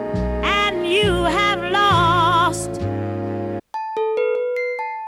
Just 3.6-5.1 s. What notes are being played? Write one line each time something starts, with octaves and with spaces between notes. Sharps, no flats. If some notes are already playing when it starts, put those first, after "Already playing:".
A5
A4
B4
B4
C7
A5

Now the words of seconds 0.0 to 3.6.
and you have lost.